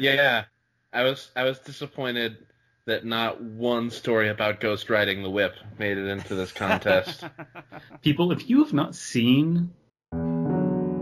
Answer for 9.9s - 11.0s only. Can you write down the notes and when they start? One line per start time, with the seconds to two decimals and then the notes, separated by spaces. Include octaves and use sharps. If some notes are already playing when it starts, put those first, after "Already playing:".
10.12 E2
10.45 D3 F#3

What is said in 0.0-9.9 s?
yeah, I was I was disappointed that not one story about ghost riding the whip made it into this contest. People, if you have not seen